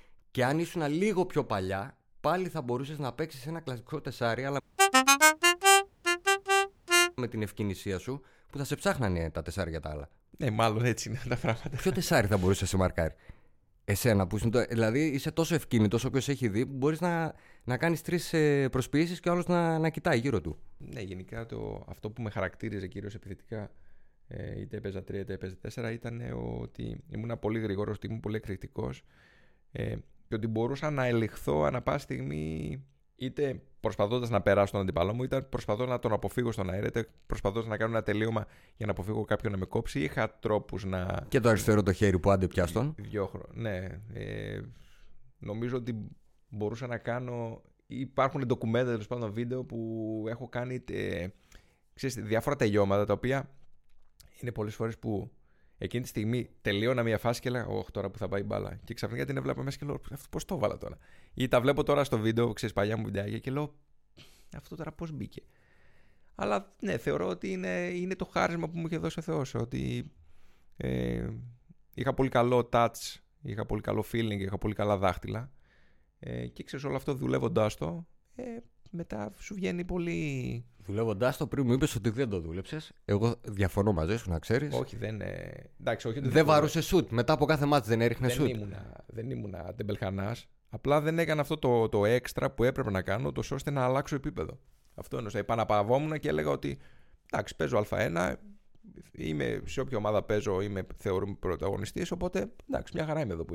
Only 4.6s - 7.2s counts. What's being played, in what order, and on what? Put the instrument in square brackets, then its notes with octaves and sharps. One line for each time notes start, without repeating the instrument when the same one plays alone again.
[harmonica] G4
C4
C#4
D#4
F4
G4
F4
G4
G4
F4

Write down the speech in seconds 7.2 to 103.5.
με την ευκαινησία σου που θα σε ψάχνανε τα τεσάρια τα άλλα. Ναι, μάλλον έτσι είναι τα πράγματα. Ποιο τεσάρι θα μπορούσε να σε μαρκάρει; Εσένα που είσαι το, δηλαδή είσαι τόσο ευκίνητος όποιος έχει δει που μπορείς να, να κάνεις τρεις προσποιήσεις και ο άλλος να, να κοιτάει γύρω του. Ναι, γενικά το, αυτό που με χαρακτήριζε κυρίως επιθετικά, ε, είτε έπαιζα 3 είτε έπαιζα 4, ήταν ε, ότι ήμουν πολύ γρήγορος, ότι ήμουν πολύ εκρηκτικός ε, και ότι μπορούσα να ελιχθώ ανά πάση στιγμή είτε προσπαθώντας να περάσω τον αντιπαλό μου, είτε προσπαθώντα να τον αποφύγω στον αέρα, είτε προσπαθώντα να κάνω ένα τελείωμα για να αποφύγω κάποιον να με κόψει. Είχα τρόπους να. Και το αριστερό το χέρι που άντε πιάστον. Δύο χρόνια. Ναι. Ε, νομίζω ότι μπορούσα να κάνω. Υπάρχουν ντοκουμέντα τέλος πάντων βίντεο που έχω κάνει ε, ξέρεις, διάφορα τελειώματα τα οποία είναι πολλές φορές που εκείνη τη στιγμή τελείωνα μια φάση και έλεγα Όχι, τώρα που θα πάει η μπάλα. Και ξαφνικά την έβλεπα μέσα και λέω Αυτός πώς το έβαλα τώρα. Ή τα βλέπω τώρα στο βίντεο, ξέρεις παλιά μου βιντεάκια και λέω Αυτό τώρα πώς μπήκε. Αλλά ναι, θεωρώ ότι είναι, είναι το χάρισμα που μου είχε δώσει ο Θεός Ότι ε, είχα πολύ καλό touch, είχα πολύ καλό feeling, είχα πολύ καλά δάχτυλα. Ε, και ξέρεις όλο αυτό δουλεύοντάς το, ε, μετά σου βγαίνει πολύ. Δουλεύοντάς το πριν μου είπες ότι δεν το δούλεψες. Εγώ διαφωνώ μαζί σου, να ξέρεις. Όχι, δεν. Ε, εντάξει, όχι, ότι Δεν βαρούσε σουτ. Μετά από κάθε μάτι δεν έριχνε δεν σουτ. ήμουνα, δεν ήμουνα τεμπελχανάς. Απλά δεν έκανα αυτό το, το έξτρα που έπρεπε να κάνω, τόσο ώστε να αλλάξω επίπεδο. Αυτό εννοούσα. Επαναπαυόμουν και έλεγα ότι εντάξει, παίζω Α1, είμαι, σε όποια ομάδα παίζω είμαι, θεωρούμε πρωταγωνιστής, οπότε εντάξει, μια χαρά είμαι εδώ που